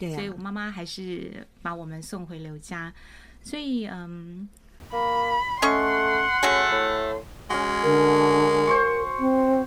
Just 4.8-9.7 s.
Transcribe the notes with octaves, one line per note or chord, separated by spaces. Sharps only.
A#3 B5
A3 C#4 D#5 F#5 C6 C#6
A3 C#4 F#4 G#4
A2
G#3 C#4 F#4
D3 A#4
C5 C6 C#6
C4